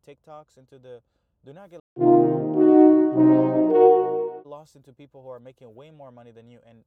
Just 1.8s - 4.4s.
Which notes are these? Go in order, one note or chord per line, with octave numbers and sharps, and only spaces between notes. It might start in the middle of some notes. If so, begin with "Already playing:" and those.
C3 D#3 A#3 D#4 F4
D#4 F#4
C3 F#3 C4 D#4
F#4 A#4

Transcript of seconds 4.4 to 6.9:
lost into people who are making way more money than you and